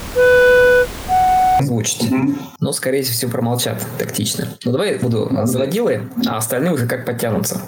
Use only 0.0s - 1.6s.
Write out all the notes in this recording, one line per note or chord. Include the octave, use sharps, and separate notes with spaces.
B4
F#5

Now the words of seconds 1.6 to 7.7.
озвучить. Mm-hmm. Но, скорее всего, промолчат тактично. Ну, давай я буду заводилой, а остальные уже как подтянутся.